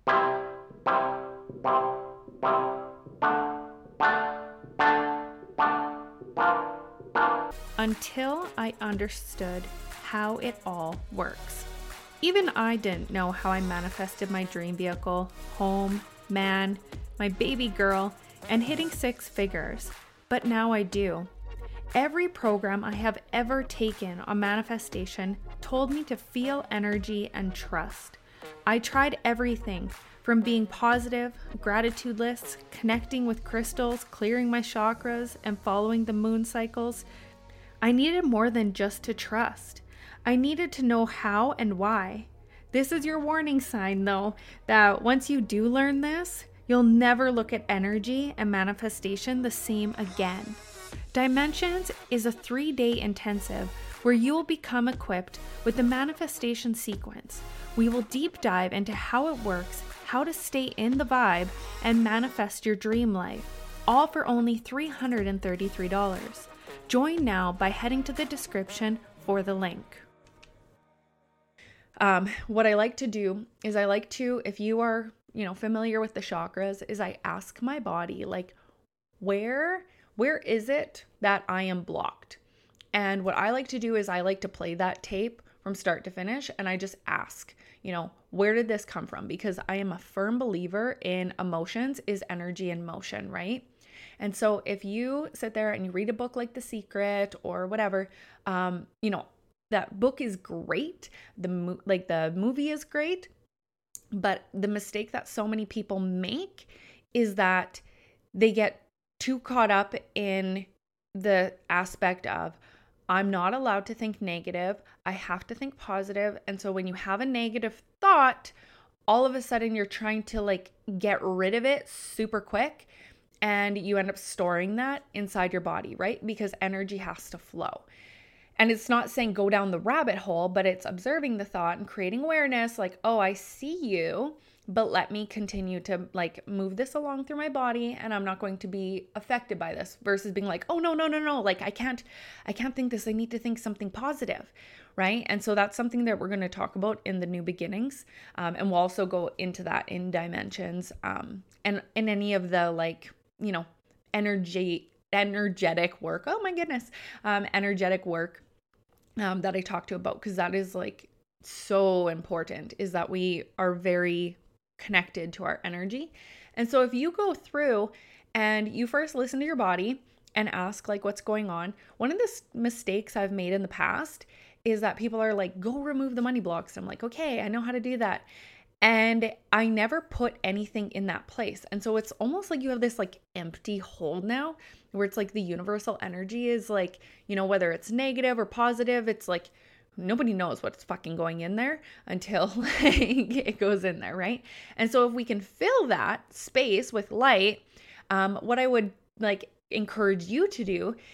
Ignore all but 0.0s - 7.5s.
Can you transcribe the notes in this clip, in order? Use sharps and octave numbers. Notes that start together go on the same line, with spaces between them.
C3 G3 C4 E4
C3 G3 C4 E4
C3 G3 C4 E4
C3 G3 C4 E4
D3 A3 D4
D3 A3 D4
D3 A3 D4
D3 A3 D4
E3 A#3 D4 F4
E3 A#3 D4 F4